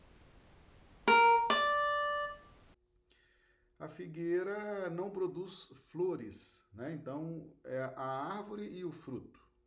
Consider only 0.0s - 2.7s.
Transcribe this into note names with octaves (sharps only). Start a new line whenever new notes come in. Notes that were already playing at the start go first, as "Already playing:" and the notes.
A#4
D5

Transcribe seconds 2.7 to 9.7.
A figueira não produz flores, né? Então é a árvore e o fruto.